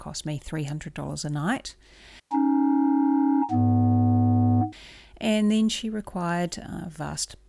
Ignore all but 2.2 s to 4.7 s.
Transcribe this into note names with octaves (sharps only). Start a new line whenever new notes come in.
C#4 D#4
G#2 B3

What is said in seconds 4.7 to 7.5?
And then she required uh, vast